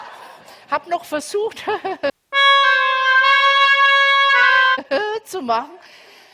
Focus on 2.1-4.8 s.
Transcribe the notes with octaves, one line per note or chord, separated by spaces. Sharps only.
C#5
C5
C#5
C#5
B4
C5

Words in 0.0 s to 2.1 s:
habe noch versucht